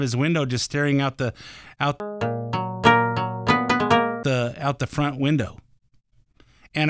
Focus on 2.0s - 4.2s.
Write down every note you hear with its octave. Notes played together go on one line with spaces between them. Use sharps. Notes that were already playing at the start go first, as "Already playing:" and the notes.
Already playing: G#3
A#2
F#3
A#2 A#3 A#4
F#3
A#2 B3 B4
B3 B4
G#3
A#3 A#4